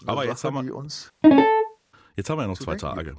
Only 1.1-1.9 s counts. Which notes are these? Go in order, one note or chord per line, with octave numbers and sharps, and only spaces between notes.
D#4
C#4
A4